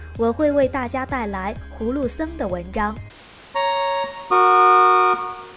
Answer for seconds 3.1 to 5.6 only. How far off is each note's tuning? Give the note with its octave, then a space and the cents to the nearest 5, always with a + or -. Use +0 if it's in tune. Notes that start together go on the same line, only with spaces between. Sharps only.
C#5 +0 A#5 +0
F#4 -10 A#4 +0 D#6 -35